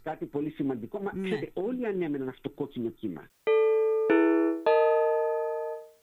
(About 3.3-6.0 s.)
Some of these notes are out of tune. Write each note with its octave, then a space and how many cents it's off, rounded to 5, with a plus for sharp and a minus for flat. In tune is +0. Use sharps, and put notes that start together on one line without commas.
A4 +0 D5 +0
E4 +0 G#4 +0 B4 -25
A#4 -20 D#5 +0 A5 +0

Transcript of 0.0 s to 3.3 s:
Κάτι πολύ σημαντικό. Μα ναι. ξέρετε, όλοι ανέμεναν αυτό το κόκκινο κύμα.